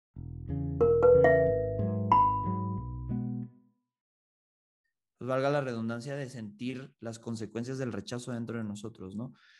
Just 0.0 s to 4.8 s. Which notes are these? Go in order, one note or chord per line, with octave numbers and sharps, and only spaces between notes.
E1
E2 C#3
E1 A#4
B4
E2 C#3
E5
G#1
G#2 F#3
G#1 B5
G#2 F#3
B1
B2 G#3 B3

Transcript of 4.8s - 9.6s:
pues valga la redundancia, de sentir las consecuencias del rechazo dentro de nosotros, ¿no?